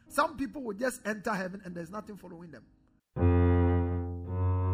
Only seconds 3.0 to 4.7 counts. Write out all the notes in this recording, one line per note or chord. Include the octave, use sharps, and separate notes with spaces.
F2
F#2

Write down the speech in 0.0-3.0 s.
Some people will just enter heaven and there's nothing following them.